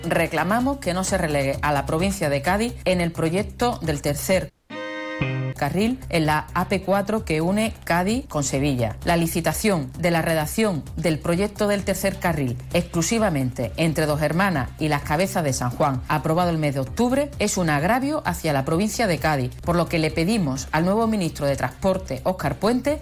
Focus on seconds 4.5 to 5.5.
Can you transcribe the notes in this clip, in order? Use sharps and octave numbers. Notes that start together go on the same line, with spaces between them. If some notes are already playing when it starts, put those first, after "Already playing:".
D#4 C5
C3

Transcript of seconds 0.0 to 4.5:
Reclamamos que no se relegue a la provincia de Cádiz en el proyecto del tercer